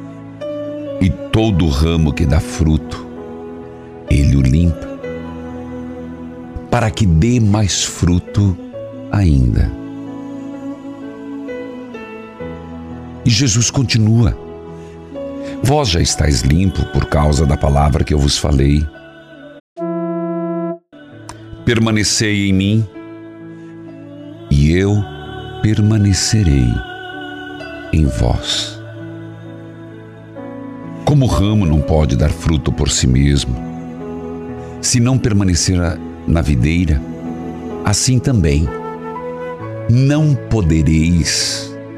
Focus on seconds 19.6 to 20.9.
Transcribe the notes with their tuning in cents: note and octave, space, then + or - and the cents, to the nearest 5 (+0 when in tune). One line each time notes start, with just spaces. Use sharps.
F3 +0 E4 +25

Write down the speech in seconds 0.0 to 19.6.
E todo ramo que dá fruto, ele o limpa para que dê mais fruto ainda. E Jesus continua: Vós já estáis limpo por causa da palavra que eu vos falei.